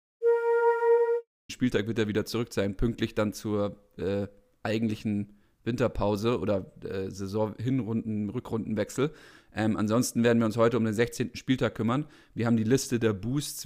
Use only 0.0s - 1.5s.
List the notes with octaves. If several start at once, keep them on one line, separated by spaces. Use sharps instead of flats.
A#4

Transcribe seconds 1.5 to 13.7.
Spieltag wird er wieder zurück sein, pünktlich dann zur äh, eigentlichen Winterpause oder äh, Saison-Hinrunden, Rückrundenwechsel. Ähm, ansonsten werden wir uns heute um den 16. Spieltag kümmern. Wir haben die Liste der Boosts.